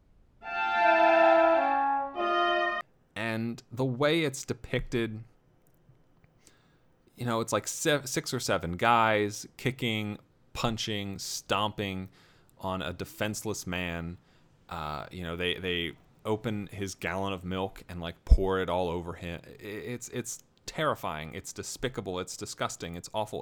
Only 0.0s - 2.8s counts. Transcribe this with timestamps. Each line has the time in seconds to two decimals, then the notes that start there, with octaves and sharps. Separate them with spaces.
0.45 F5 G5 A5
0.79 E4
1.57 C#4
2.17 F4 D#5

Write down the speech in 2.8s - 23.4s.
and the way it's depicted. You know, it's like six or seven guys kicking, punching, stomping on a defenseless man. Uh, you know, they they open his gallon of milk and like pour it all over him. It's it's terrifying. It's despicable. It's disgusting. It's awful.